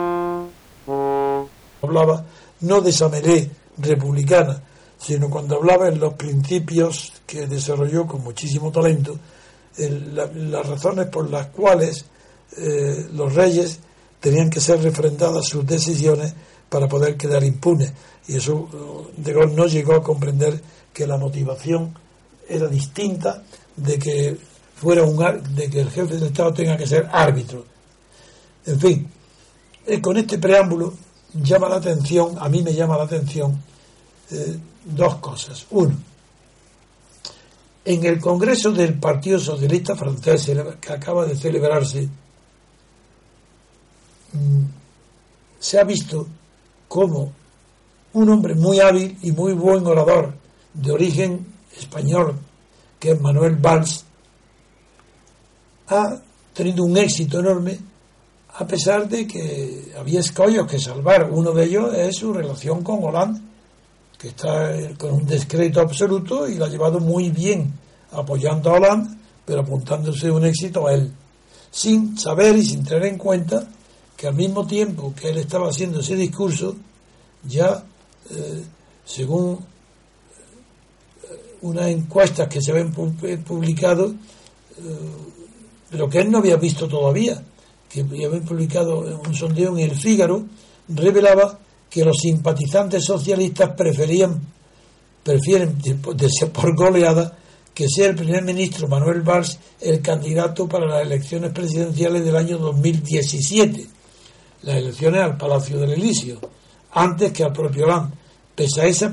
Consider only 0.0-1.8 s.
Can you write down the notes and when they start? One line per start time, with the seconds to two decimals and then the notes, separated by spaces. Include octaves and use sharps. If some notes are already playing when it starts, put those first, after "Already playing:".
Already playing: F3
0.88 C#3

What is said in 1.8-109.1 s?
hablaba no de esa melé republicana, sino cuando hablaba en los principios que desarrolló con muchísimo talento, las razones por las cuales eh, los reyes tenían que ser refrendadas sus decisiones para poder quedar impunes. Y eso De Gaulle no llegó a comprender que la motivación era distinta de que fuera un de que el jefe del Estado tenga que ser árbitro. En fin, eh, con este preámbulo llama la atención, a mí me llama la atención eh, dos cosas. Uno, en el Congreso del Partido Socialista francés que acaba de celebrarse, mm, se ha visto como un hombre muy hábil y muy buen orador de origen español, que es Manuel Valls, ha tenido un éxito enorme a pesar de que había escollos que salvar. Uno de ellos es su relación con Hollande, que está con un descrédito absoluto y lo ha llevado muy bien apoyando a Hollande, pero apuntándose un éxito a él, sin saber y sin tener en cuenta que al mismo tiempo que él estaba haciendo ese discurso, ya eh, según eh, unas encuestas que se habían publicado, eh, lo que él no había visto todavía, que había publicado un sondeo en el Fígaro, revelaba que los simpatizantes socialistas preferían, prefieren por goleada que sea el primer ministro Manuel Valls el candidato para las elecciones presidenciales del año 2017, las elecciones al Palacio del Elíseo, antes que al propio Hollande. Pese a esa